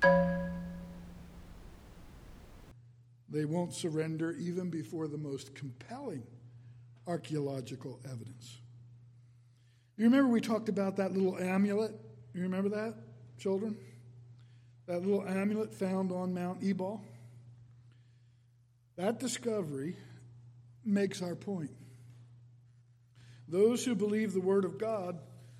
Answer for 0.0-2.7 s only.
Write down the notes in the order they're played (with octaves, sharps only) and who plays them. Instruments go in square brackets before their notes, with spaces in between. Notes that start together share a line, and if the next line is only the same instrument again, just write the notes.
[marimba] D2 F3 C#5 B5 G#6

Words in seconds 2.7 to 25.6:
they won't surrender even before the most compelling archaeological evidence. You remember we talked about that little amulet? You remember that, children? That little amulet found on Mount Ebal? That discovery makes our point. Those who believe the Word of God